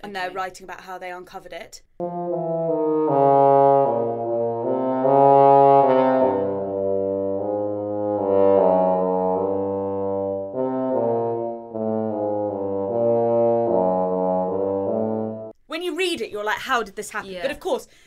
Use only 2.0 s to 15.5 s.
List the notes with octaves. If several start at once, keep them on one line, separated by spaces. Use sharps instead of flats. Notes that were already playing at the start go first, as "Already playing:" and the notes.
Already playing: F3
E3
D#3
C#3
A#2
A#2
C3
C#3
C3
G2
G2
G#2
G2
F#2
F#2
G2
C3
A#2
A2
G#2
G2
A#2
F#2
F#2
G2
A2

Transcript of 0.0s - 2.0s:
And they're writing about how they uncovered it.